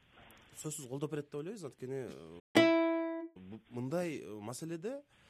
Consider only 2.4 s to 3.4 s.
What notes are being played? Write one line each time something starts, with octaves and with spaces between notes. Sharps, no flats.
E4